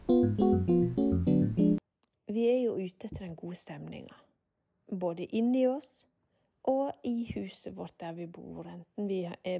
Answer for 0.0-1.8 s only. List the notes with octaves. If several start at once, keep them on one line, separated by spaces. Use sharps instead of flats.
B3 F4
G#2
G#3 B3 F#4
F#2
F3 B3 F4
B2
A3 C#4 F#4
F2
D3 F#3 B3 D4
A2
F3 G#3 D4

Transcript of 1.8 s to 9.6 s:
vi er jo ute etter den gode stemninga. Både inni oss og i huset vårt der vi bor, enten vi